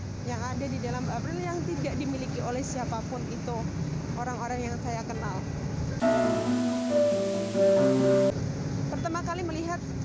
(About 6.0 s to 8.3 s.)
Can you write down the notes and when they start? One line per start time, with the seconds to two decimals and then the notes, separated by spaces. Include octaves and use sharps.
6.02 B1 E5
6.23 A2
6.45 B3
6.67 B3
6.89 A2 D5
7.11 G3
7.33 A2
7.54 G3
7.76 C3
7.99 G3